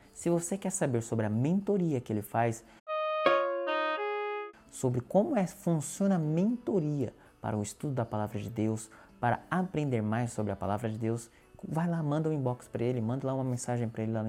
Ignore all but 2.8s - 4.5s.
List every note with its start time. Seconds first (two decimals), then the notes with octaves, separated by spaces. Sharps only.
2.89 D#5
3.26 F4 C#5
3.67 D#4
3.98 G#4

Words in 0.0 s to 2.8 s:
Se você quer saber sobre a mentoria que ele faz,